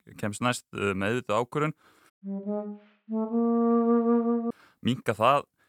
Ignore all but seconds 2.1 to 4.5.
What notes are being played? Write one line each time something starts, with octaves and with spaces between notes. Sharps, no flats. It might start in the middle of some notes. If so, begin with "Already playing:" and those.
G3
G#3
A3
A#3